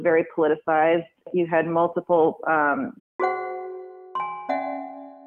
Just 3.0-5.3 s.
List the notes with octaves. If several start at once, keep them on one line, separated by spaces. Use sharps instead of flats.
F#4 G#4 C5 F#5
G#5 C6
C#4 D5 E5 F#5 G#5